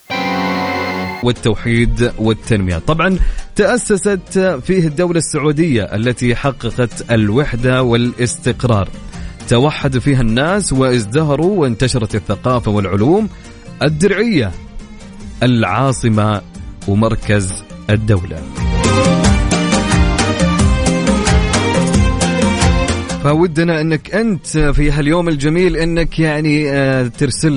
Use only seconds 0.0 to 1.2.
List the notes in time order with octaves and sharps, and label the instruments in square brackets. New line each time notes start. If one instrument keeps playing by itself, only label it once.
[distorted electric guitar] F#2 G5 [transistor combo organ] C4 B4 [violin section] F#4 A5 C7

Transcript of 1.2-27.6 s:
والتوحيد والتنمية. طبعا تأسست فيه الدولة السعودية التي حققت الوحدة والاستقرار. توحد فيها الناس وازدهروا وانتشرت الثقافة والعلوم الدرعية العاصمة ومركز الدولة. فودنا انك انت في هاليوم الجميل انك يعني آه، ترسل